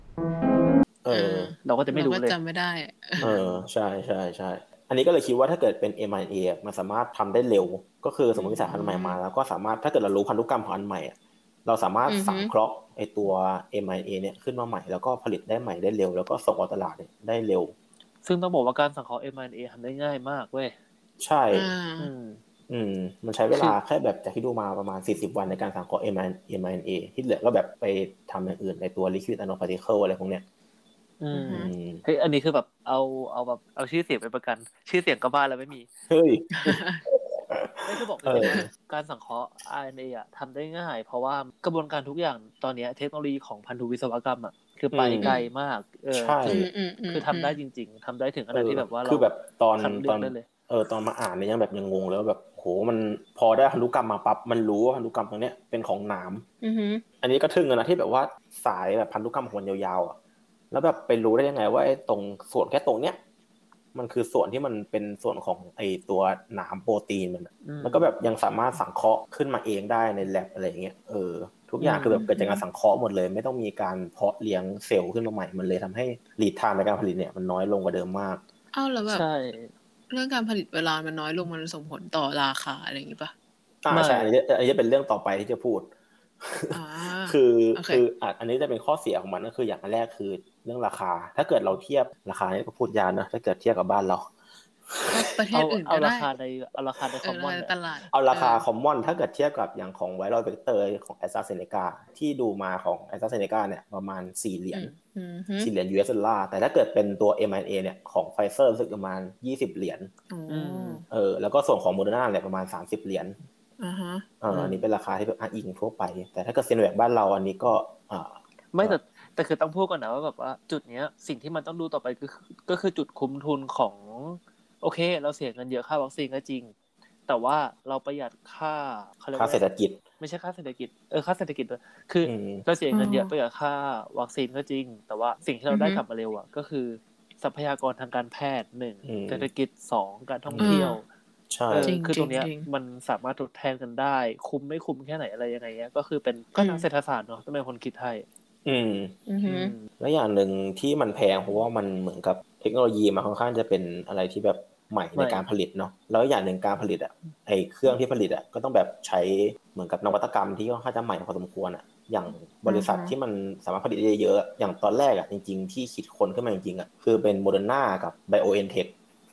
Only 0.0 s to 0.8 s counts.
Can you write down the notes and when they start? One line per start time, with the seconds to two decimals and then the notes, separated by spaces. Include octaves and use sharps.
0.18 E3
0.42 G#3 C4
0.55 E3
0.67 A#3 C#4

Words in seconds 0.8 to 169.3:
เออเราก็จะไม่รู้เลยจำไม่ได้เออ ใช่ใช่ใช่ อันนี้ก็เลยคิดว่าถ้าเกิดเป็น mRNA มันสามารถทำได้เร็วก็คือสมมติสายพันธุ์ใหม่มา แล้วก็สามารถถ้าเกิดเรารู้พันธุกรรมของอันใหม่เราสามารถสังเคราะห์ไอตัว mRNA เนี่ยขึ้นมาใหม่ แล้วก็ผลิตได้ใหม่ได้เร็ว แล้วก็ส่งออกตลาด ได้เร็ว ซึ่งต้องบอกว่าการสังเคราะห์ mRNA ทำได้ง่ายมากเว้ย ใช่อืม มันใช้เวลาแค่แบบจากที่ดูมาประมาณ 40 วันในการสังเคราะห์ mRNA ที่เหลือก็แบบไป ทำอย่างอื่นในตัว liquid nanoparticle อะไรพวกเนี้ย อืมเฮ้ยอันนี้คือแบบเอาเอาแบบเอาชื่อเสียงไปประกันชื่อเสียงก็บ้านแล้วไม่มีเฮ้ยไม่คือบอกเลย การสังเคราะห์ RNA อะทำได้ง่าย เพราะว่ากระบวนการทุกอย่างตอนนี้เทคโนโลยีของพันธุวิศวกรรมอะคือไปไกลมาก เออ คือทำได้จริง ๆทำได้ถึงขนาดที่แบบว่าเราคือแบบตอนตอนเออตอนมาอ่านเนี่ยยังแบบยังงงแล้วแบบโหมันพอได้พันธุกรรมมาปั๊บมันรู้ว่าพันธุกรรมตรงเนี้ยเป็นของหนามอันนี้ก็ทึ่งเลยนะที่แบบว่าสายแบบพันธุกรรมหัวยาวๆอะแล้วแบบไปรู้ได้ยังไง ว่าไอ้ตรงส่วนแค่ตรงเนี้ยมันคือส่วนที่มันเป็นส่วนของไอตัวหนามโปรตีนมันแล้วก็แบบยังสามารถสังเคราะห์ขึ้นมาเองได้ในแลบอะไรเงี้ยเออทุกอย่างคือแบบเกิดจากการสังเคราะห์หมดเลย ไม่ต้องมีการเพาะเลี้ยงเซลล์ขึ้นมาใหม่ มันเลยทำให้ lead time ในการผลิตเนี่ยมันน้อยลงกว่าเดิมมาก อ้าวแล้วแบบใช่เรื่องการผลิตเวลามันน้อยลงมันส่งผลต่อราคาอะไรอย่างงี้ปะอ่าใช่อันนี้อันนี้เป็นเรื่องต่อไปที่จะพูดคือคืออันนี้จะเป็นข้อเสียของมันก็คืออย่างแรกคือเรื่องราคา ถ้าเกิดเราเทียบราคานี่ก็พูดยากนะถ้าเกิดเทียบกับบ้านเรา ประเทศอื่นก็ได้เอาราคาในเอาราคาใน common ตลาดเอาราคา common ถ้าเกิดเทียบกับอย่างของ viral vector ของแอสตราเซเนกา ที่ดูมาของแอสตราเซเนกาเนี่ยประมาณสี่เหรียญ สี่เหรียญ US dollar แต่ถ้าเกิดเป็นตัว mRNA เนี่ยของไฟเซอร์รู้สึกประมาณยี่สิบเหรียญ เออแล้วก็ส่วนของโมเดอร์นาเนี่ยประมาณสามสิบเหรียญอ่าฮะอันนี้เป็นราคาที่แบบอ้างอิงทั่วไป แต่ถ้าเกิดซิโนแวคบ้านเราอันนี้ก็อ่าไม่แต่แต่คือต้องพูดก่อนนะว่าแบบว่า จุดเนี้ย สิ่งที่มันต้องดูต่อไปก็คือก็คือจุดคุ้มทุนของโอเค เราเสียเงินเยอะค่าวัคซีนก็จริงแต่ว่าเราประหยัดค่าค่าเศรษฐกิจไม่ใช่ค่าเศรษฐกิจเออค่าเศรษฐกิจด้วยคือเราเสียเงินเยอะประหยัดค่าวัคซีนก็จริง แต่ว่าสิ่งที่เราได้กลับมาเร็วอะก็คือทรัพยากรทางการแพทย์หนึ่งเศรษฐกิจสองการท่องเที่ยวใช่คือตรงเนี้ยมันสามารถทดแทนกันได้ คุ้มไม่คุ้มแค่ไหนอะไรยังไงเงี้ยก็คือเป็นก็นักเศรษฐศาสตร์เนาะต้องเป็นคนคิดให้อืมแล้วอย่างหนึ่งที่มันแพงเพราะว่ามันเหมือนกับเทคโนโลยีมันค่อนข้างจะเป็นอะไรที่แบบใหม่ในการผลิตเนาะแล้วอย่างหนึ่งการผลิตอะไอ้เครื่องที่ผลิตอะก็ต้องแบบใช้เหมือนกับนวัตกรรมที่ค่อนข้างจะใหม่พอสมควรอะอย่างบริษัทที่มันสามารถผลิตได้เยอะอย่างตอนแรกอะจริง ๆ ที่คิดค้นขึ้นมาจริงๆอะคือเป็นโมเดอร์นากับไบโอเอ็นเทค